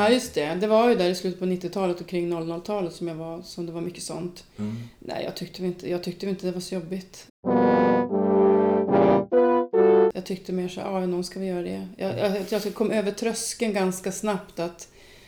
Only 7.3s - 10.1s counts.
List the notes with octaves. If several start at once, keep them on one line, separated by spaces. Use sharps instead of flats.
F2 B2 G3 A#3 B3
G2 G3 A3 G4
E2 A#2 C#3 G3
B3 F4 B4
G3 F4 F#4 A4